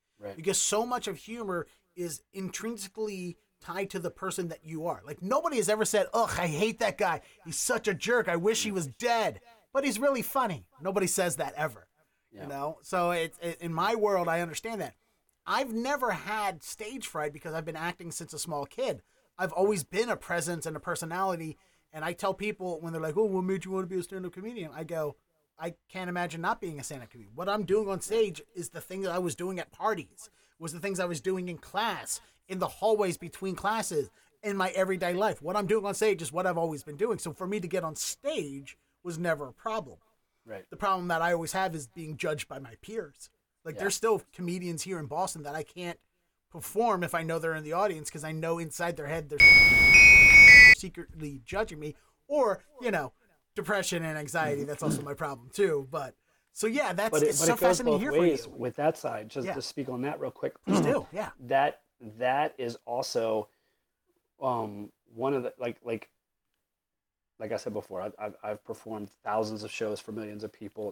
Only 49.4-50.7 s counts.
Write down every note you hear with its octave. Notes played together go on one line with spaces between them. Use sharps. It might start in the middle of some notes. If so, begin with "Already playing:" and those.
Already playing: C#7
D#7
C#7
B6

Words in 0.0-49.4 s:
Right. because so much of humor is intrinsically tied to the person that you are. Like nobody has ever said, "Ugh, I hate that guy. He's such a jerk. I wish he was dead." But he's really funny. Nobody says that ever. You know. So it's it, in my world, I understand that. I've never had stage fright because I've been acting since a small kid. I've always been a presence and a personality. And I tell people when they're like, "Oh, what made you want to be a stand-up comedian?" I go, I can't imagine not being a stand-up comedian. What I'm doing on stage is the thing that I was doing at parties, was the things I was doing in class, in the hallways between classes, in my everyday life. What I'm doing on stage is what I've always been doing. So for me to get on stage was never a problem. Right. The problem that I always have is being judged by my peers. Like there's still comedians here in Boston that I can't perform if I know they're in the audience because I know inside their head they're